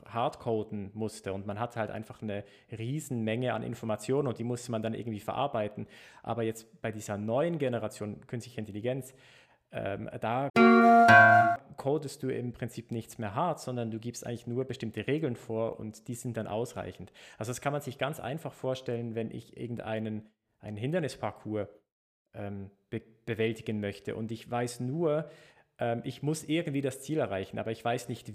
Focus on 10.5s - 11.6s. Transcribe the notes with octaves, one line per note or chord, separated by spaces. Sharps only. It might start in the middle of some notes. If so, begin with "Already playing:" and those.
A#3 F#4
F5
A2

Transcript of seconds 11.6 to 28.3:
codest du im Prinzip nichts mehr hart, sondern du gibst eigentlich nur bestimmte Regeln vor und die sind dann ausreichend. Also das kann man sich ganz einfach vorstellen, wenn ich irgendeinen einen Hindernisparcours ähm, be bewältigen möchte und ich weiß nur, ähm, ich muss irgendwie das Ziel erreichen, aber ich weiß nicht